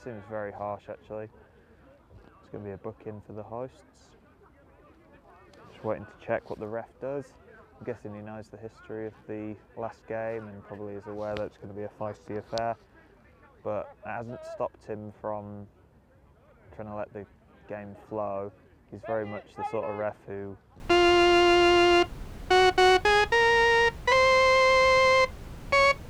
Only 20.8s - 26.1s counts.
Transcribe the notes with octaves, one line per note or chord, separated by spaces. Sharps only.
F4
F#4
F#4
G#4
A#4
B4
C5
C#5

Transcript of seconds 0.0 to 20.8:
seems very harsh actually. It's going to be a booking for the hosts. Just waiting to check what the ref does. I'm guessing he knows the history of the last game and probably is aware that it's going to be a feisty affair. But it hasn't stopped him from trying to let the game flow. He's very much the sort of ref who